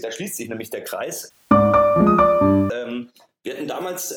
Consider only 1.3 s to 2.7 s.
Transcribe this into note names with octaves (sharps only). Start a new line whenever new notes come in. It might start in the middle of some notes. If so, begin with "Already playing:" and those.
G#2 D5 D6
D5 D6
F3 G#3
D#6
D5 D6
G2